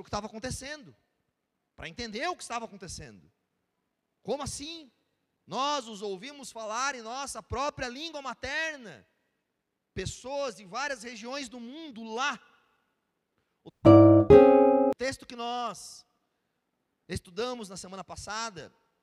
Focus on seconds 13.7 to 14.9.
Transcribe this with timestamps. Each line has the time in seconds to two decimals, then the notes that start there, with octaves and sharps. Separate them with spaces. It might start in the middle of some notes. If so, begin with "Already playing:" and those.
13.85 G#2 E4 D5
14.30 C4 C#4 G#4